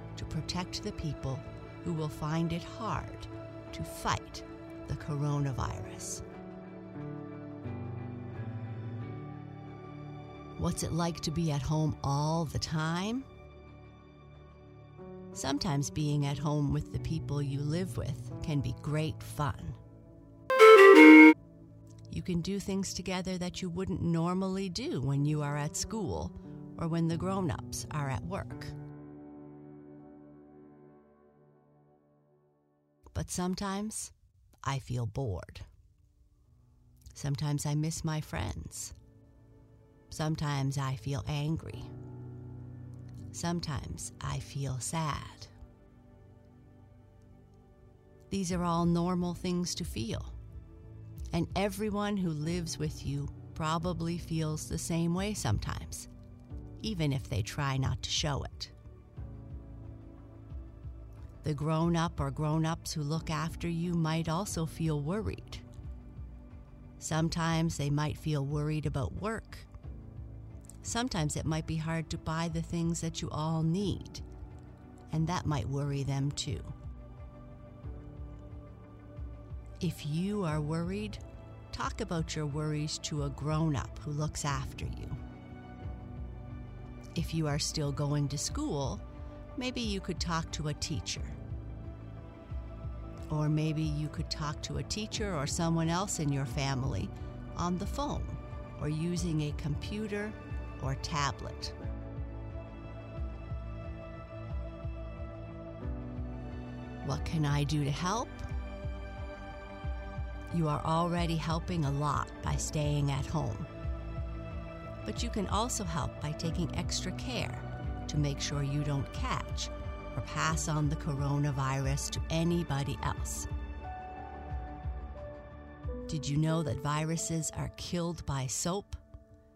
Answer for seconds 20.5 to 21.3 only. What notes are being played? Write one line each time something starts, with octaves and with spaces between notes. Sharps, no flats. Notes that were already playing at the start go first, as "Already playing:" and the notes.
Already playing: C5
A4
G4
D#4 A#4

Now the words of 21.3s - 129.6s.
You can do things together that you wouldn't normally do when you are at school or when the grown ups are at work. But sometimes I feel bored. Sometimes I miss my friends. Sometimes I feel angry. Sometimes I feel sad. These are all normal things to feel. And everyone who lives with you probably feels the same way sometimes, even if they try not to show it. The grown up or grown ups who look after you might also feel worried. Sometimes they might feel worried about work. Sometimes it might be hard to buy the things that you all need, and that might worry them too. If you are worried, talk about your worries to a grown up who looks after you. If you are still going to school, maybe you could talk to a teacher. Or maybe you could talk to a teacher or someone else in your family on the phone or using a computer or tablet. What can I do to help? You are already helping a lot by staying at home. But you can also help by taking extra care to make sure you don't catch or pass on the coronavirus to anybody else. Did you know that viruses are killed by soap?